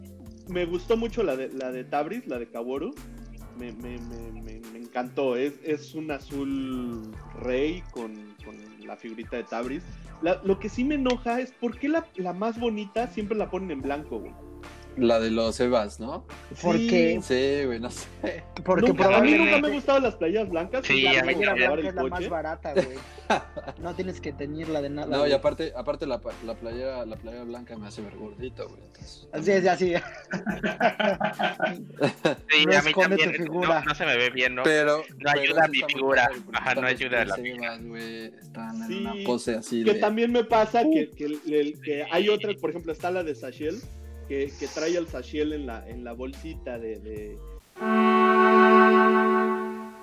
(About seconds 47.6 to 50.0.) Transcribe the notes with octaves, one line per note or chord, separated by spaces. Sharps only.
A3 F#4